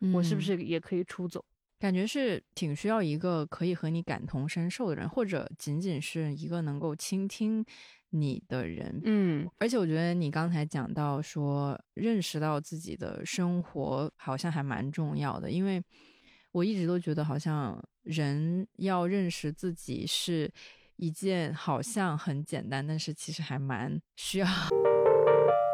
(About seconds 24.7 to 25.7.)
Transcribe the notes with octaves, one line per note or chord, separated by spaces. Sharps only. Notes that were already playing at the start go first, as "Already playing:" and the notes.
Already playing: G4 A#4
A#4 D5
A4 C5
A#4 D5
D5 F5